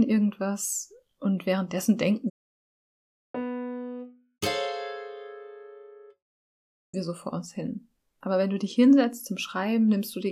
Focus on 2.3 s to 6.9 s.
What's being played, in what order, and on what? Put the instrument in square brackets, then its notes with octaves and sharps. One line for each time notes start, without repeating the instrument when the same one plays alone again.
[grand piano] B3
[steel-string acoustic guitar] G#4 A4 C5 C#5 F5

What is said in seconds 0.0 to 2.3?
irgendwas und währenddessen denken